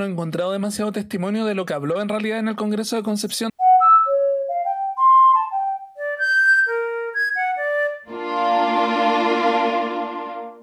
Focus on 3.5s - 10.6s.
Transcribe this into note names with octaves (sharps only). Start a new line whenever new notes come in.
F#5
E6
C#5
F5
G5
C6
A5
G5
D5
G6
A#4
G#6
F#5
D5
A#3 D4 F4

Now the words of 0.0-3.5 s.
he encontrado demasiado testimonio de lo que habló en realidad en el Congreso de Concepción